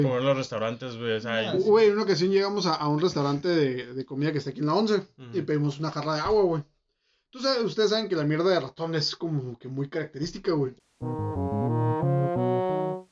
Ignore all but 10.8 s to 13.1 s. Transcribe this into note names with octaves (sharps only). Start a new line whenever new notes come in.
B2 D#3
G#2
F#2 C#3
G#2
B2
A#2 D#3
C#3 F3
B2 F#3
D#3